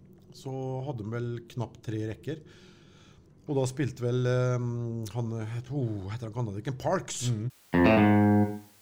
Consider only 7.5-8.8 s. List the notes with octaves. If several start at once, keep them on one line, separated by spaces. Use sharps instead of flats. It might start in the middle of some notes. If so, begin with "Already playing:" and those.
F2
A2
G#2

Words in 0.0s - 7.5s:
så hadde de vel knapt tre rekker. Og da spilte vel um, han oh, heter han canadieren Parks